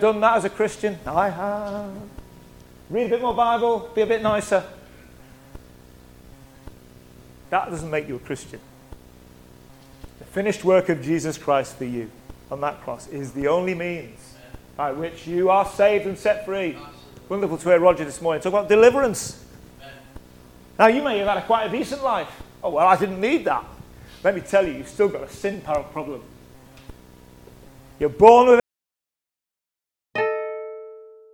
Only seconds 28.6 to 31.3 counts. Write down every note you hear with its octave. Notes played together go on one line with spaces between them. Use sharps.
A4 D#5